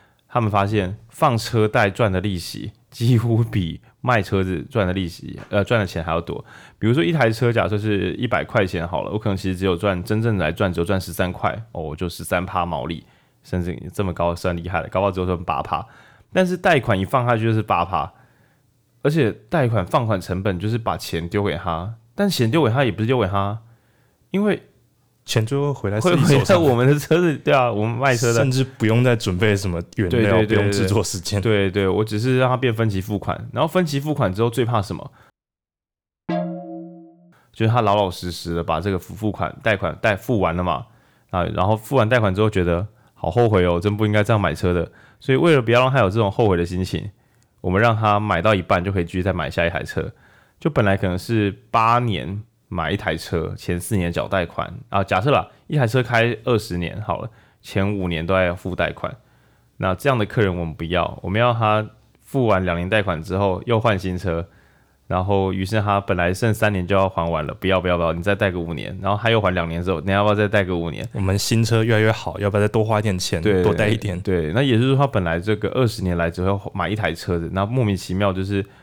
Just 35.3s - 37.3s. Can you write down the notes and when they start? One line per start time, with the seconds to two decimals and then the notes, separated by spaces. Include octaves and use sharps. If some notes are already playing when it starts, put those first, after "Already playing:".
36.29 F3 E4 C#5 D#5 F5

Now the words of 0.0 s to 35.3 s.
他们发现放车贷赚的利息几乎比卖车子赚的利息，呃，赚的钱还要多。比如说一台车，假设是一百块钱好了，我可能其实只有赚真正来赚，只有赚十三块哦，就十三趴毛利，甚至这么高算厉害了，搞不好只有赚八趴。但是贷款一放下去就是八趴，而且贷款放款成本就是把钱丢给他，但钱丢给他也不是丢给他，因为。钱最后回来会回到我们的车子，对啊，我们卖车的，甚至不用再准备什么原料，不用制作时间，对对，我只是让他变分期付款，然后分期付款之后最怕什么？